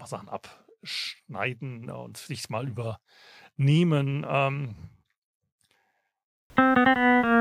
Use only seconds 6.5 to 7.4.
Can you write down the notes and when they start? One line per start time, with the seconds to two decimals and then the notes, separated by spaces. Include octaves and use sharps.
6.58 C4
6.76 B3
6.86 C4
6.96 B3
7.23 A#3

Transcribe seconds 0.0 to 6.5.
paar Sachen abschneiden und sich mal übernehmen. Ähm,